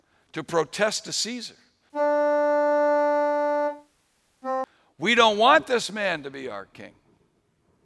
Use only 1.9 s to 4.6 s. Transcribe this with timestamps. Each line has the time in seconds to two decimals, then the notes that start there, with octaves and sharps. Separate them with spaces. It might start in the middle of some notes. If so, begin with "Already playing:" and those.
1.95 D4
4.44 C4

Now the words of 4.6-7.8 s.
We don't want this man to be our king.